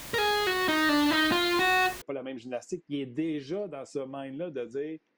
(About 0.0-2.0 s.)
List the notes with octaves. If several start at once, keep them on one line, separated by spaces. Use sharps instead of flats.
A#4
G#4
F#4
D#4
D4
D#4
F4
F#4